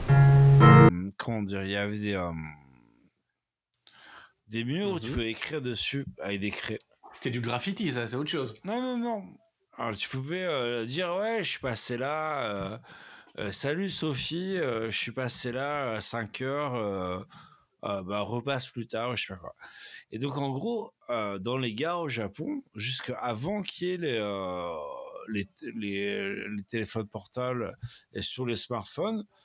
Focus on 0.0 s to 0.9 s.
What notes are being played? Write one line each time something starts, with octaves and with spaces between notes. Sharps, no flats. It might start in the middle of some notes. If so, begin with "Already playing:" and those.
C#3
A1 A#4 C6 E6 A#6